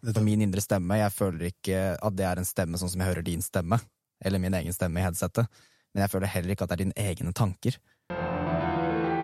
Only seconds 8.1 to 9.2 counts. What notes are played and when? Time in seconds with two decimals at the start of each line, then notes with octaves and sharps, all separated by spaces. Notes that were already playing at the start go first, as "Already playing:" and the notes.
Already playing: F1 F3 C5
8.18 E2
8.32 D3
8.47 E2 E4
8.60 E2 F4
8.75 E3
8.90 A3
9.04 G4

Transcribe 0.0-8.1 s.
For min indre stemme, jeg føler ikke at det er en stemme sånn som jeg hører din stemme, eller min egen stemme i headsetet, men jeg føler heller ikke at det er dine egne tanker.